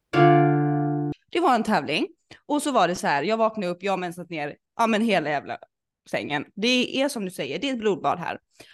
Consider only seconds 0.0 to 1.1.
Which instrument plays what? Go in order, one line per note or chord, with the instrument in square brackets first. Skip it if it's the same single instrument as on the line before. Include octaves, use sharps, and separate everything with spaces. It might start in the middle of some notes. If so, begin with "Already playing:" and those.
[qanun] D3 F4 C#5 D5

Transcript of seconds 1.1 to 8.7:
Det var en tävling och så var det så här, jag vaknade upp, jag har mensat ner, ja men hela jävla sängen. Det är som du säger, det är ett blodbad här.